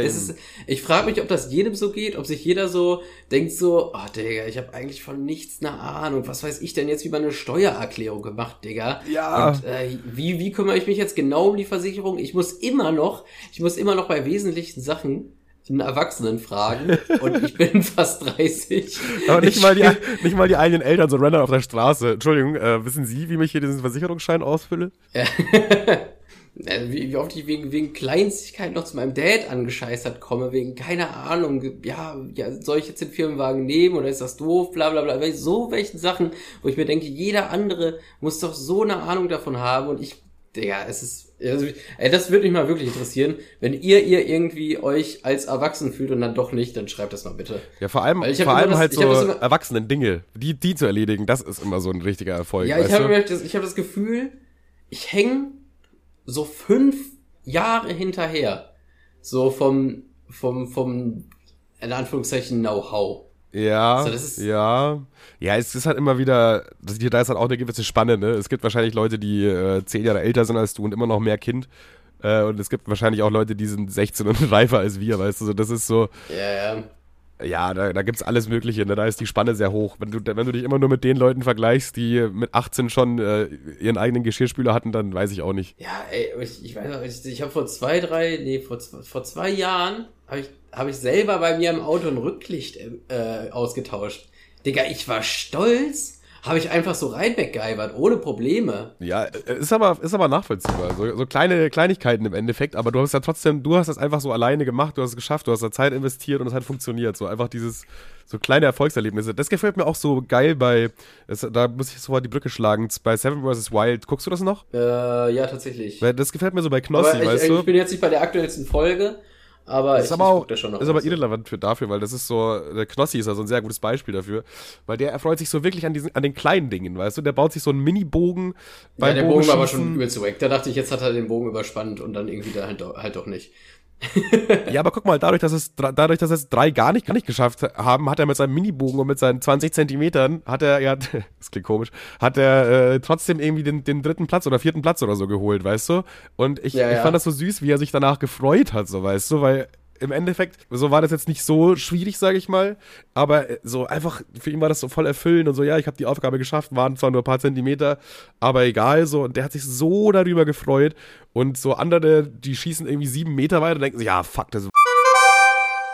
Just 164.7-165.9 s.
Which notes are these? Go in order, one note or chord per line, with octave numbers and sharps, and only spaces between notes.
D6
B4
D6
C5
G5